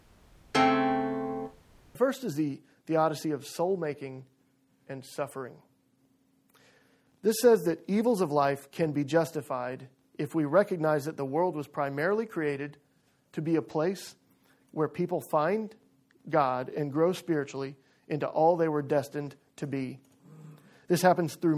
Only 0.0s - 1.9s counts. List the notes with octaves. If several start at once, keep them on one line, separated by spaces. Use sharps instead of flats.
C#3 A3 C4 C5 G5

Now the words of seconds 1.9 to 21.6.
first is the theodicy of soul making and suffering. This says that evils of life can be justified if we recognize that the world was primarily created to be a place where people find God and grow spiritually into all they were destined to be. This happens through